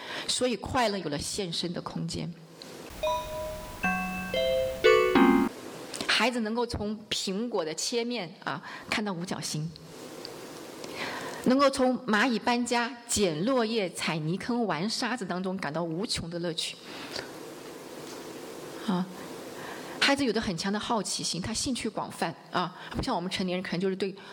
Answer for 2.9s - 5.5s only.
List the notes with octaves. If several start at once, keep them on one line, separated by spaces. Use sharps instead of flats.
D#5 B5
F#3 G6 E7
C5 E5
F#4 A4 B4 C#6 D6
G3 G#3 A#3 C4 C#4 F4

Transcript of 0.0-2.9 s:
所以快乐有了现身的空间。